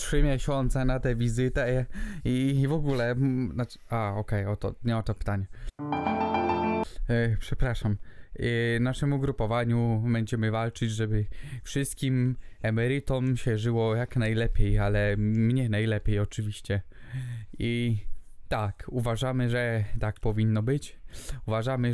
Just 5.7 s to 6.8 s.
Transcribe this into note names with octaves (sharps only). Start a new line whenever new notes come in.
D3
F2 G5
A3 G5
F2 A5
F3 G5
F2 A5
A3